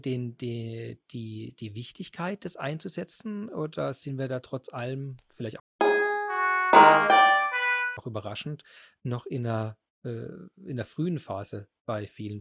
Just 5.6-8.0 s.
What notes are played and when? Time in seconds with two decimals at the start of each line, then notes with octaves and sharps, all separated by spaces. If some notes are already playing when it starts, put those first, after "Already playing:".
5.81 G#4
6.29 F#4
6.73 D#3 G#3 A#3 A#4
7.10 D5 G5
7.53 B4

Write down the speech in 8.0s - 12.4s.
auch überraschend, noch in einer in der frühen Phase bei vielen